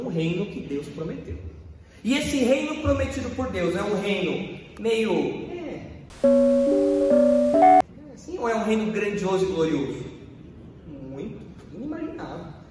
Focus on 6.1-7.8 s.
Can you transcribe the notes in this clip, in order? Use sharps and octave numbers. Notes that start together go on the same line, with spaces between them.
B3 C#5
D4 G4
C#5
B3 D5
D4 G4 E5
F#5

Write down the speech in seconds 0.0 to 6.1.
um reino que Deus prometeu. E esse reino prometido por Deus é um reino meio. É,